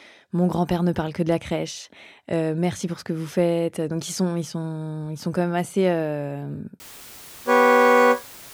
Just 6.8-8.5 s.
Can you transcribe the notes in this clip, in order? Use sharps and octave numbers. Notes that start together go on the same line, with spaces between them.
B3 G4 B4 C#5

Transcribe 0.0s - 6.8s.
mon grand-père ne parle que de la crèche. Euh, merci pour ce que vous faites. Donc ils sont, ils sont, ils sont quand même assez, euh,